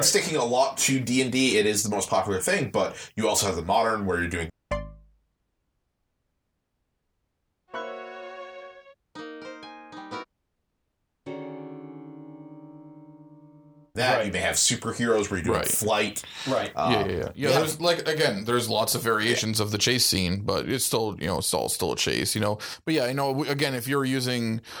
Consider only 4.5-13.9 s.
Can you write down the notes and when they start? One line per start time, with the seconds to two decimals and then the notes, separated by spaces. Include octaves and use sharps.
4.71 G#1 D5 C6
7.74 A#3 F#4 C5 C#5 E5 B5 C#6 F#6
9.15 A#3 D#4
9.41 A#4 C5
9.63 G#5
9.92 G3 D#4
10.11 B3 E4 F#4 A#4
11.26 D3 D#3 C#4 F#4 G#4 A4